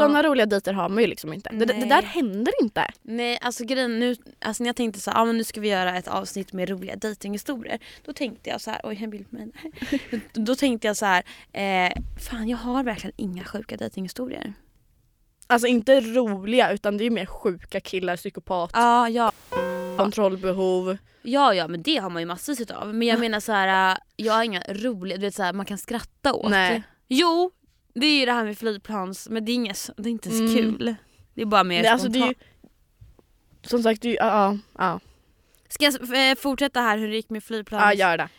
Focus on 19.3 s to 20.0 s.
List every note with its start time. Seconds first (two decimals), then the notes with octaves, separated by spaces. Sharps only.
19.52 B4
19.56 F#3 C5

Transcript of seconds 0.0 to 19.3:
Sådana roliga dejter har man ju liksom inte. Det, det där händer inte. Nej alltså grejen nu, alltså när jag tänkte så här, ah, men nu ska vi göra ett avsnitt med roliga dejtinghistorier. Då tänkte jag så här, oj en bild på mig. då, då tänkte jag så här, eh, fan jag har verkligen inga sjuka dejtinghistorier. Alltså inte roliga utan det är ju mer sjuka killar, psykopat, Ah, ja.